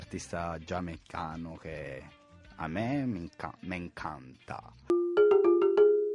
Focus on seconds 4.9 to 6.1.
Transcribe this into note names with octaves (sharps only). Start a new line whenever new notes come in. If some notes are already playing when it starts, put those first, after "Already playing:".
Already playing: F4
G#4
G4
F4
G4
G#4